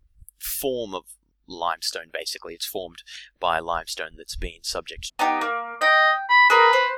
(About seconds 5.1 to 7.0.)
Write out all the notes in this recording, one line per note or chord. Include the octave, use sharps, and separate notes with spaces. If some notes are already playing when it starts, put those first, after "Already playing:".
B3 D#4 G4
A#3
D#5 G5
B5
G#4 A#4 B4 F6
C5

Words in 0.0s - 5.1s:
form of limestone. Basically, it's formed by limestone that's been subject